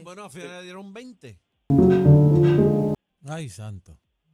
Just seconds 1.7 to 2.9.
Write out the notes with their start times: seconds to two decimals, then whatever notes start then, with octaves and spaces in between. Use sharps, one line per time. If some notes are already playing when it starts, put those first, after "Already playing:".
Already playing: C#3
1.78 F#3
2.05 D3
2.31 F3
2.58 G#3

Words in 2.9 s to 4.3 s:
Ay, santo.